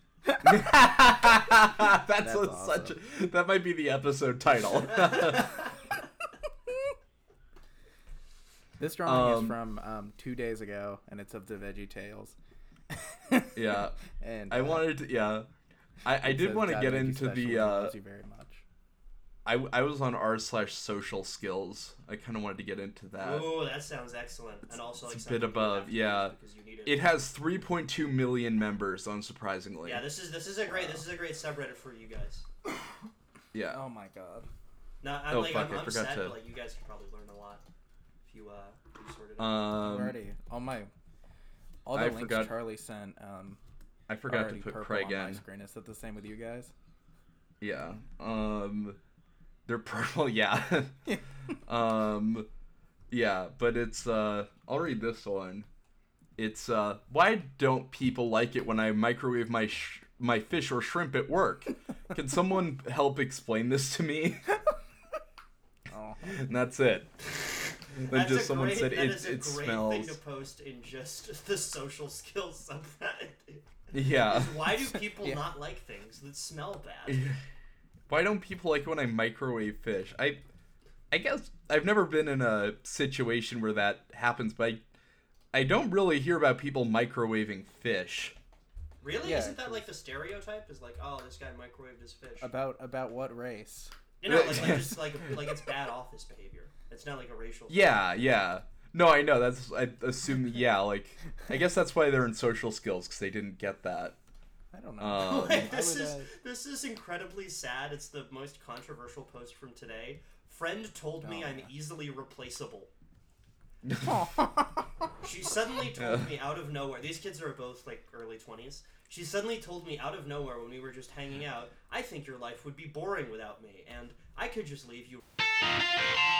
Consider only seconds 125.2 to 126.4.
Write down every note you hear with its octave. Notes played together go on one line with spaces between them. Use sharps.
A4
D#4 F4
F4 F5
A#4 C5
A5 C6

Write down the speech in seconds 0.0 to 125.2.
That's, That's a, such. A, that might be the episode title. This drawing Um, is from um, two days ago, and it's of the Veggie Tales. yeah, and I uh, wanted to. Yeah, I, I did want to get into the. Uh, loves you very much. I, I was on r slash social skills. I kind of wanted to get into that. Oh, that sounds excellent, and also like it's a bit something you above, yeah. use because you need it. It has 3.2 million members, unsurprisingly. yeah, this is this is a great this is a great subreddit for you guys. yeah. Oh my god. No, I'm Oh, like fuck, I'm, I I'm sad, to- but like you guys could probably learn a lot if you uh if you sorted it. out. Um, already all my all the I links forgot- Charlie sent um I forgot to put purple Craig on my screen. Is that the same with you guys? Yeah. Um, they're purple. Yeah. um, yeah, but it's. Uh, I'll read this one. It's. Uh, why don't people like it when I microwave my sh- my fish or shrimp at work? Can someone help explain this to me? Oh, and that's it. Then That's just a someone great, said that it. is a It great thing to post in just the social skills subreddit. Yeah. Why do people Yeah. not like things that smell bad? Why don't people like when I microwave fish? I I guess I've never been in a situation where that happens, but I, I don't really hear about people microwaving fish. Really? Yeah, Isn't that like the stereotype? Is like, oh, this guy microwaved his fish. About about what race? You know, like, like just like like it's bad office behavior. It's not like a racial. Yeah, yeah. No, I know. That's I assume. Yeah, like I guess that's why they're in social skills because they didn't get that. I don't know. Um, Wait, this would, is uh, this is incredibly sad. It's the most controversial post from today. Friend told me Oh, I'm easily replaceable. She suddenly told Yeah. me out of nowhere. These kids are both like early twenties. She suddenly told me out of nowhere when we were just hanging out. I think your life would be boring without me, and I could just leave you